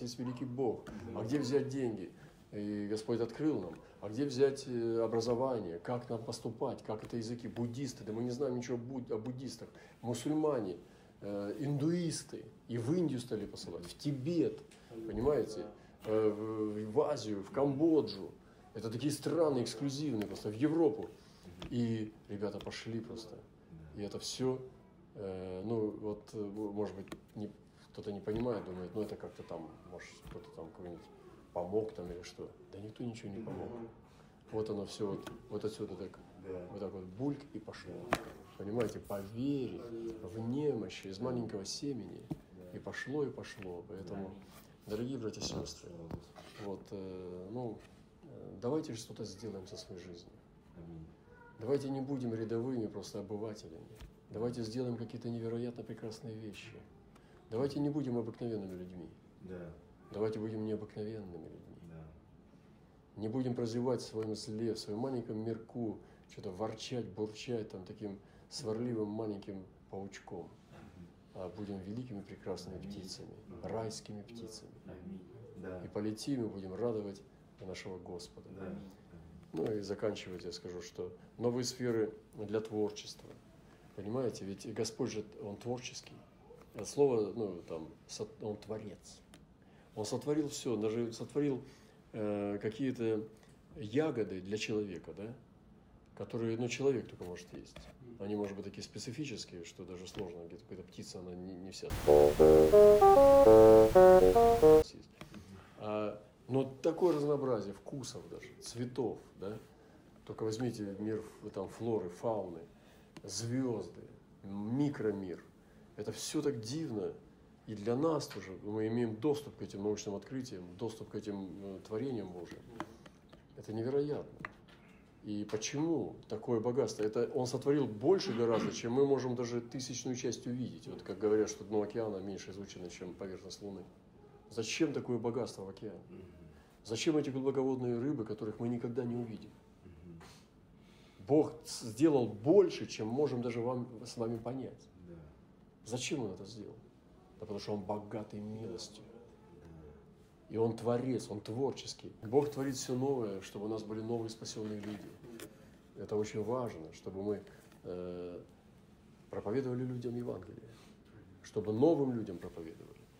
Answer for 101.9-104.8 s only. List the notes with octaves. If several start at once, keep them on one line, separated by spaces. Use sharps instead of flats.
D2
D#2
G#3
G4
C#4
A2
F#3
F#2
A#3
D#3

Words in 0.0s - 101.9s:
есть великий Бог. А где взять деньги? И Господь открыл нам. А где взять э, образование? Как нам поступать? Как это языки? Буддисты? Да мы не знаем ничего о буддистах. Мусульмане, э, индуисты. И в Индию стали посылать, в Тибет, понимаете? Э, в Азию, в Камбоджу. Это такие страны эксклюзивные, просто в Европу. И ребята пошли просто. И это все, ну вот, может быть, не, кто-то не понимает, думает, ну это как-то там, может, кто-то там какой-нибудь помог там или что. Да никто ничего не помог. Вот оно все вот, вот отсюда так, да. вот так вот бульк и пошло. Понимаете, по вере, в немощи, из маленького семени. И пошло, и пошло. Поэтому, дорогие братья и сестры, вот, э, ну, э, давайте же что-то сделаем со своей жизнью. Давайте не будем рядовыми, просто обывателями. Давайте сделаем какие-то невероятно прекрасные вещи. Давайте не будем обыкновенными людьми. Да. Давайте будем необыкновенными людьми. Да. Не будем прозевать в своем зле, в своем маленьком мирку, что-то ворчать, бурчать там таким сварливым маленьким паучком. А будем великими прекрасными Аминь. птицами, райскими птицами. Да. И полетим и будем радовать нашего Господа. Да. Ну и заканчивать я скажу, что новые сферы для творчества. Понимаете, ведь Господь же, Он творческий. Слово, ну, там, Он творец. Он сотворил все, даже сотворил э, какие-то ягоды для человека, да, которые, ну, человек только может есть. Они, может быть, такие специфические, что даже сложно, где-то какая-то птица, она не, не вся